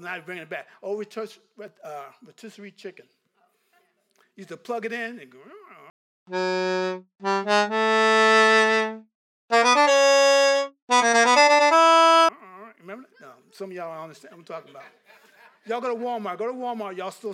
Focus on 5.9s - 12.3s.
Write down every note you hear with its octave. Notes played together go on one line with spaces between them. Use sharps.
F#3
G3
G#3
A3
A#3
B3
D4
C#4
B3
A#3
A#3
B3
D4
D4
D4
E4